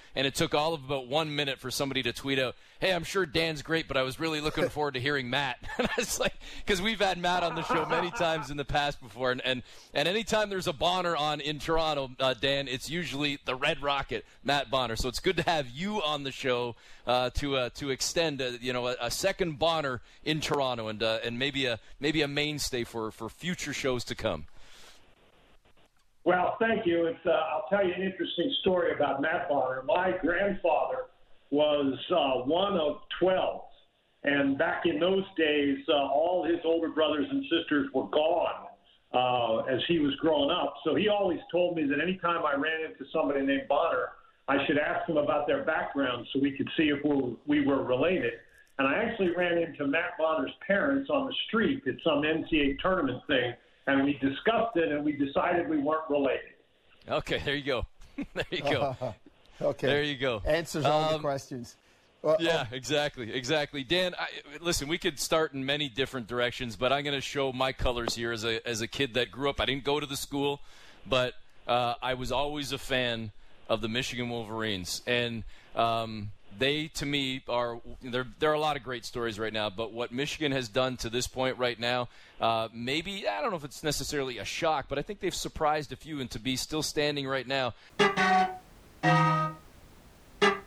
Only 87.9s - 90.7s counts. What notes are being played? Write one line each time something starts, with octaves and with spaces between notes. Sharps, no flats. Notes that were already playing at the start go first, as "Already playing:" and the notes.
G3 G4
F#3 F#4
D#3 D#4
G3 G4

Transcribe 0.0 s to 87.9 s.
And it took all of about one minute for somebody to tweet out, hey, I'm sure Dan's great, but I was really looking forward to hearing Matt. and I was like, because we've had Matt on the show many times in the past before. And, and, and anytime there's a Bonner on in Toronto, uh, Dan, it's usually the Red Rocket, Matt Bonner. So it's good to have you on the show uh, to uh, to extend a, you know a, a, second Bonner in Toronto and uh, and maybe a maybe a mainstay for for future shows to come. Well, thank you. It's, uh, I'll tell you an interesting story about Matt Bonner. My grandfather was uh, one of twelve, and back in those days, uh, all his older brothers and sisters were gone. Uh, as he was growing up. So he always told me that anytime I ran into somebody named Bonner, I should ask them about their background so we could see if we, we were related. And I actually ran into Matt Bonner's parents on the street at some NCAA tournament thing, and we discussed it, and we decided we weren't related. Okay, there you go. there you go. okay, there you go. Answers all um, the questions. Well, yeah, oh. exactly, exactly. Dan, I, listen, we could start in many different directions, but I'm going to show my colors here as a as a kid that grew up. I didn't go to the school, but uh, I was always a fan of the Michigan Wolverines, and um, they to me are there. There are a lot of great stories right now, but what Michigan has done to this point right now, uh, maybe I don't know if it's necessarily a shock, but I think they've surprised a few, and to be still standing right now.